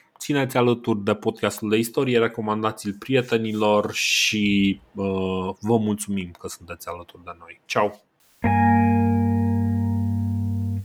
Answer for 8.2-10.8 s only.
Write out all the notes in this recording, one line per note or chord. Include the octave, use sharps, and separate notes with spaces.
G2 A#3 A#4 G#5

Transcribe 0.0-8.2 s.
țineți alături de podcastul de istorie, recomandați-l prietenilor și uh, vă mulțumim că sunteți alături de noi. Ciao!